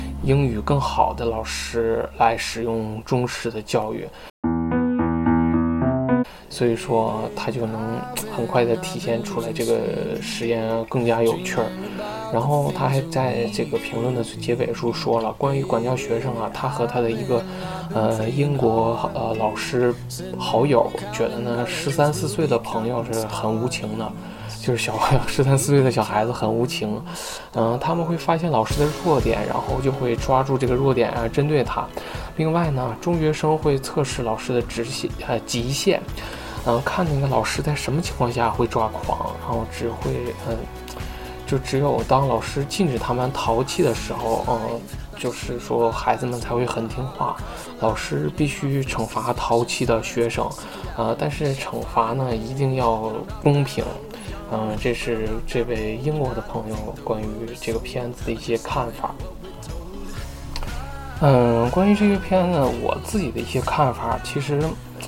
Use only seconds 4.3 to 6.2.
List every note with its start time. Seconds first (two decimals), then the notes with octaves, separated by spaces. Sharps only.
4.44 E2
4.71 B3
4.99 E2
5.26 E2
5.53 E2
5.81 C3
6.09 B3